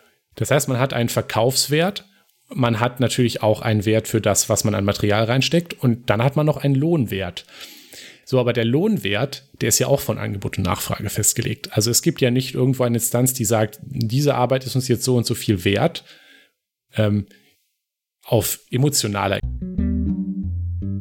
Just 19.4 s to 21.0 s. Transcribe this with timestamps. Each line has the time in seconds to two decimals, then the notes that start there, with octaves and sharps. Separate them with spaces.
19.43 B1
19.62 F#3
19.78 D#2 G3 B3
20.06 F#3 G3 D4
20.43 F2
20.82 G2